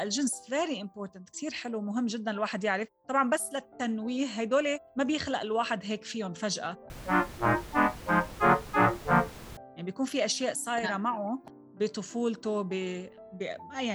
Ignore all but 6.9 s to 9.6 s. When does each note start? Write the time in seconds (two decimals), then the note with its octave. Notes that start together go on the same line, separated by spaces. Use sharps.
7.07 F#3 D4 F4
7.41 A#2 G#3 D#4
7.74 G#3 B3 D4
8.07 F3 G#3 D#4
8.40 D3 F#3 A#3 F4 G#4
8.74 A#2 F#3 D4 G#4
9.07 D3 F3 A#3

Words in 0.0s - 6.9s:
الجنس very important كثير حلو مهم جدا الواحد يعرف. طبعا بس للتنويه هدول ما بيخلق الواحد هيك فيهم فجأة.